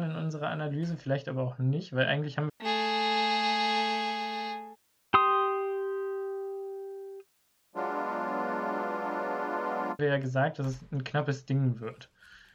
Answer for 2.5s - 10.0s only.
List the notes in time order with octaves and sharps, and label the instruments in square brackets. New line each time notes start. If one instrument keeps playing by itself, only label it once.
[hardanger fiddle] A3 G#4
[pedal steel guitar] G4 C6 D#6
[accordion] F#3 G#3 B3 D4 F4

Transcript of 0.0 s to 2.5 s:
in unserer Analyse, vielleicht aber auch nicht, weil eigentlich haben